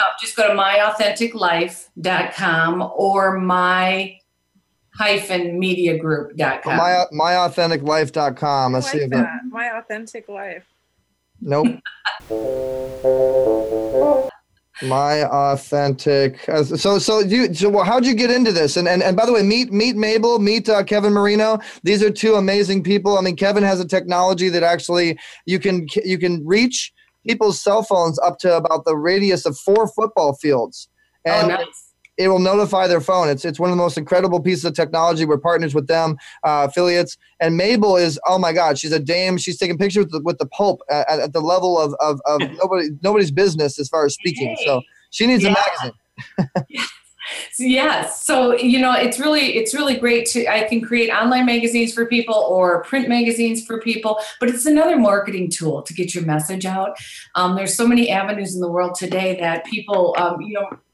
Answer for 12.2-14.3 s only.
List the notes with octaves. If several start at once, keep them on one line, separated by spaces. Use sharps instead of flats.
A2
C3
C3
C3
C3
A2
A2
C3
D4
C4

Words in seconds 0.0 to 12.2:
No, just go to myauthenticlife.com or my hyphen mediagroup.com. My myauthenticlife.com. Let's I see like if that, that. My authentic life. Nope.